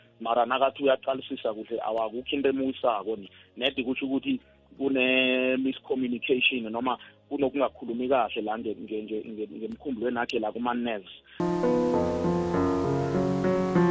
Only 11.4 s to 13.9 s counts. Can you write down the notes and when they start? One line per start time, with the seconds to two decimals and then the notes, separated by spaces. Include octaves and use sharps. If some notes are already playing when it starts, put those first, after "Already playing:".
Already playing: F3 D#4
11.63 B3
11.93 F2
12.24 F3
12.54 F#2
12.84 C#3
13.14 F#3
13.44 F#3
13.75 F3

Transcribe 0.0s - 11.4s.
Mara nakathi uyaqalisisa kuhle awakukho into emuwisako ni. Nedi kusho ukuthi kune-miscommunication noma kunokungakhulumi kahle la nge- nge- nge- nge- ngemkhumbulweni akhe la kuma-nerves